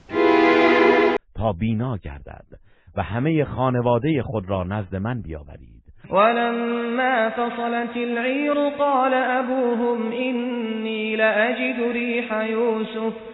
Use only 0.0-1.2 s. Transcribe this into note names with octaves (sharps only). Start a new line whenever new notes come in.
B3 E4 F4 G4 G#4 B4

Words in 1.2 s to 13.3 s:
تا بینا گردد و همه خانواده خود را نزد من بیاورید. ولما فصلت العير قال أبوهم إني لأجد ريح يوسف